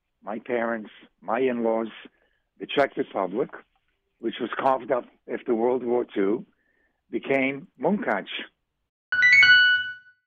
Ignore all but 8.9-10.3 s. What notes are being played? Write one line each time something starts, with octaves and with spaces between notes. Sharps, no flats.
F#6
B6
C#7
F#6